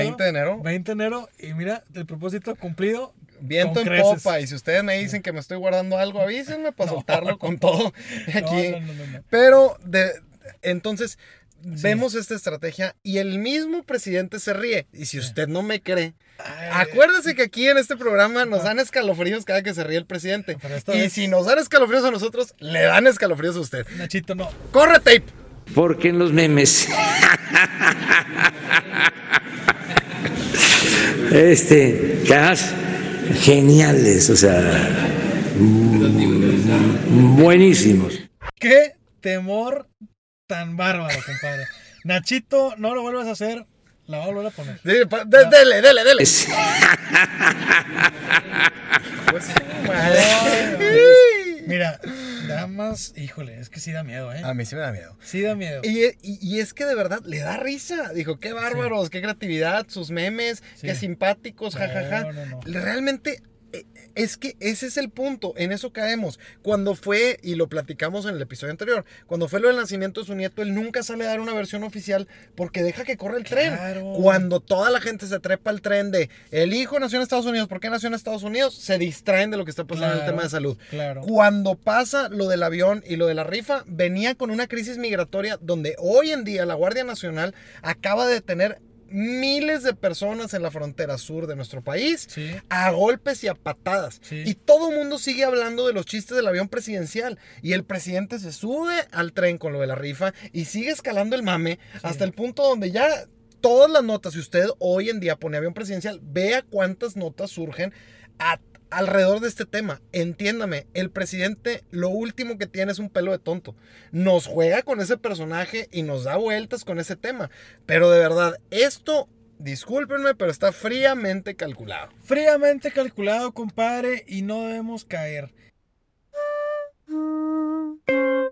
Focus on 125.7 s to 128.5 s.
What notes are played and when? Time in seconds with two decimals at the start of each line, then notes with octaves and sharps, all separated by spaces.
126.35 D5
127.09 D#4
128.09 C#4 C5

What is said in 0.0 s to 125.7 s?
20 de enero. 20 de enero. Y mira, el propósito cumplido. Viento en creces. popa. Y si ustedes me dicen que me estoy guardando algo, avísenme para No. soltarlo con todo aquí. No, no, no, no, no. Pero, de, entonces, vemos esta estrategia y el mismo presidente se ríe. Y si usted no me cree, Ay, acuérdese que aquí en este programa nos dan escalofríos cada que se ríe el presidente. Y si nos dan escalofríos a nosotros, le dan escalofríos a usted. Nachito, no. ¡Corre tape! Porque en los memes. Este, caras geniales, o sea, buenísimos. Qué temor tan bárbaro, compadre. Nachito, no lo vuelvas a hacer. La voy a volver a poner. Sí, pa- de- dele, dele, dele. Es- Pues, madre. Mira, damas, híjole, es que sí da miedo, ¿eh? A mí sí me da miedo. Sí da miedo. Y, y- y es que de verdad le da risa. Dijo, qué bárbaros, qué creatividad, sus memes, Sí. qué simpáticos, No, jajaja. no, no. Realmente es que ese es el punto, en eso caemos. Cuando fue, y lo platicamos en el episodio anterior, cuando fue lo del nacimiento de su nieto, él nunca sale a dar una versión oficial porque deja que corra el tren. Cuando toda la gente se trepa al tren de el hijo nació en Estados Unidos, ¿por qué nació en Estados Unidos? Se distraen de lo que está pasando en el tema de salud. claro. Cuando pasa lo del avión y lo de la rifa, venía con una crisis migratoria donde hoy en día la Guardia Nacional acaba de tener miles de personas en la frontera sur de nuestro país Sí. a golpes y a patadas. Sí. Y todo el mundo sigue hablando de los chistes del avión presidencial. Y el presidente se sube al tren con lo de la rifa y sigue escalando el mame hasta el punto donde ya todas las notas, si usted hoy en día pone avión presidencial, vea cuántas notas surgen a- alrededor de este tema. Entiéndame, el presidente lo último que tiene es un pelo de tonto. Nos juega con ese personaje y nos da vueltas con ese tema. Pero de verdad, esto, discúlpenme, pero está fríamente calculado. Fríamente calculado, compadre, y no debemos caer